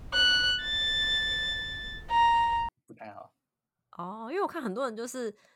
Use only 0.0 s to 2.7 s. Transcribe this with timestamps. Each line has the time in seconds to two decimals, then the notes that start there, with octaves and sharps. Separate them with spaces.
0.14 F#6
0.62 A6
2.10 A#5